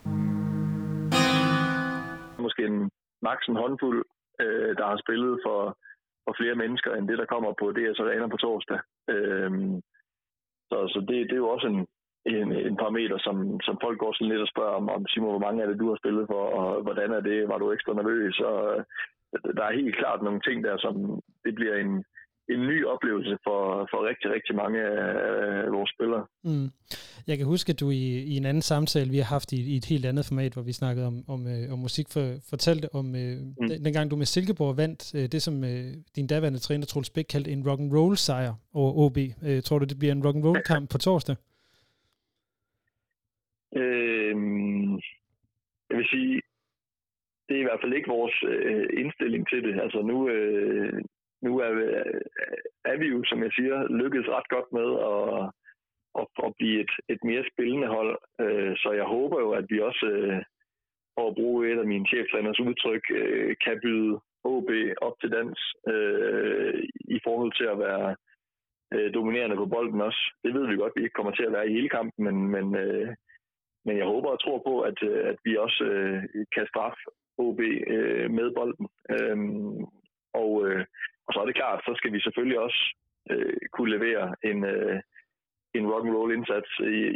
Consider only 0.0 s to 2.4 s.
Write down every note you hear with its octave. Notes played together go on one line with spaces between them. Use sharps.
G#2 D#3
E3 B3 C4 D#6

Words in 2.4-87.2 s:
måske en maks en håndfuld, øh, der har spillet for for flere mennesker end det, der kommer på DS Arena på torsdag. Øhm, så så det, det er jo også en, en, en parameter, som, som folk går sådan lidt og spørger om, om Simon, hvor mange er det, du har spillet for, og hvordan er det, var du ekstra nervøs? Og øh, der er helt klart nogle ting der, som det bliver en, en ny oplevelse for, for rigtig, rigtig mange af vores spillere. Mm. Jeg kan huske, at du i, i en anden samtale, vi har haft i, i et helt andet format, hvor vi snakkede om, om, øh, om musik, for, fortalte om øh, mm. den, dengang du med Silkeborg vandt øh, det, som øh, din daværende træner Troels Bæk kaldte en rock and roll sejr over OB. Øh, tror du, det bliver en rock and roll kamp på torsdag? Øhm, jeg vil sige, det er i hvert fald ikke vores øh, indstilling til det. Altså nu, øh, nu er, øh, er vi jo, som jeg siger, lykkedes ret godt med at, at, at blive et, et mere spillende hold. Øh, så jeg håber jo, at vi også, øh, for at bruge et af mine cheftræners udtryk, kan byde OB op til dans i forhold til at være dominerende på bolden også. Det ved vi godt, at vi ikke kommer til at være i hele kampen, men, men, men jeg håber og tror på, at, at vi også kan straffe OB med bolden. Øhm, og, og så er det klart, så skal vi selvfølgelig også øh, kunne levere en, øh, en rock and roll indsats i,